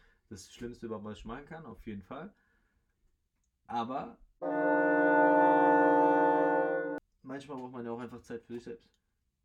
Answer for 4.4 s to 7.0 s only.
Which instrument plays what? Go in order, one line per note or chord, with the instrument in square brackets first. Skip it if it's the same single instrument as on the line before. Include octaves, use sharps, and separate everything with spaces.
[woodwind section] D#3 F3 D4